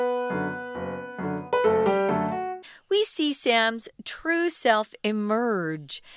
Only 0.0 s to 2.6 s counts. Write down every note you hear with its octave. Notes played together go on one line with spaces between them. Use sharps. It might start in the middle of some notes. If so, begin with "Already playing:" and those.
Already playing: B3 B4
F#2 D3
F#1
F#2 D3
B4
F#1 A3 A4
G3 G4
F#2 D3 A3 A4
F#4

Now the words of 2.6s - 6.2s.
we see Sam's true self emerge.